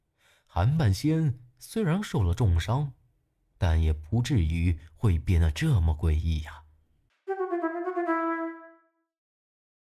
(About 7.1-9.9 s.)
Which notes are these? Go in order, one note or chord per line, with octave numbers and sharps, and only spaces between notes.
G4
F#4
F4
E4
F4
F#4
F4
E4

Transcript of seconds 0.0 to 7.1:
韩半仙虽然受了重伤，但也不至于会变得这么诡异呀。